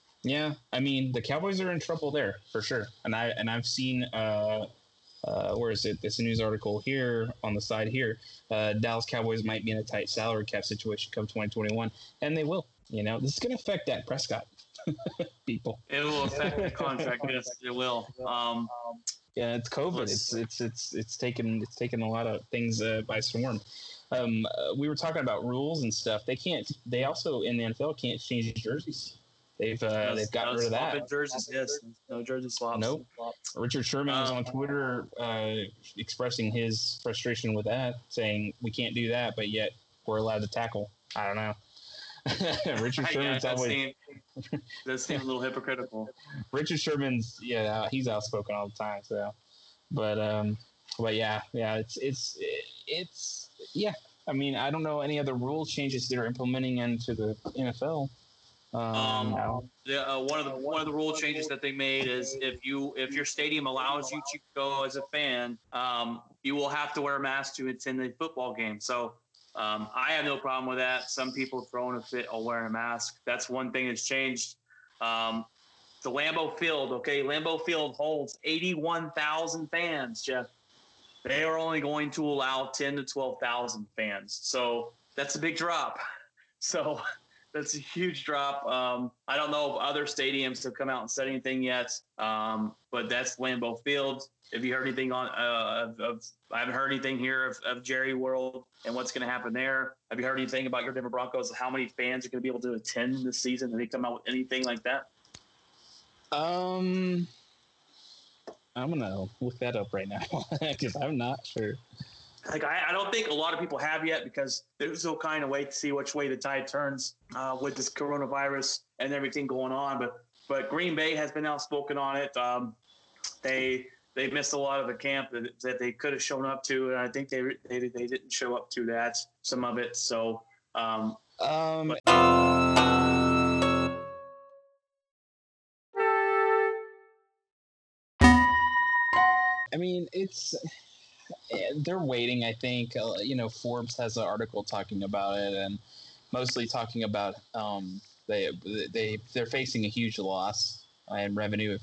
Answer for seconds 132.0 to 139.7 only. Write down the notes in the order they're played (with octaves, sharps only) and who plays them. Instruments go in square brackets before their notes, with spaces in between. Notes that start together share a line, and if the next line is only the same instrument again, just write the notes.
[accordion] F2 C3 E6 [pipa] G3 B3 F4
[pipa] B2 D3 F#4
C#5
[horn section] G4 A4
[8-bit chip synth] D#2 B3 [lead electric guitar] B5 [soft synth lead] A#6
[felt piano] F#5 C6